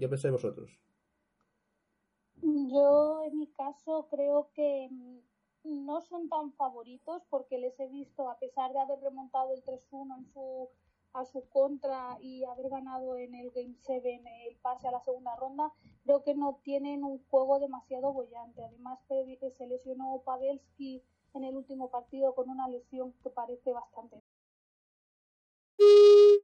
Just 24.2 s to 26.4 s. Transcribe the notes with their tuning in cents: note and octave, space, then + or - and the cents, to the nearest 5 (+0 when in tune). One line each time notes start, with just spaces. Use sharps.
G#4 -15